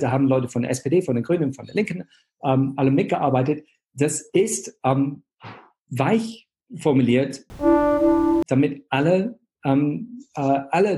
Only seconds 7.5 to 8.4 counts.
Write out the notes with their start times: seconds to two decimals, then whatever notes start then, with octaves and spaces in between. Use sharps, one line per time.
7.62 D4 E4
7.98 D4 E4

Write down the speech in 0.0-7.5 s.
da haben Leute von der SPD, von den Grünen, von der Linken, ähm, alle mitgearbeitet. Das ist ähm, weich formuliert,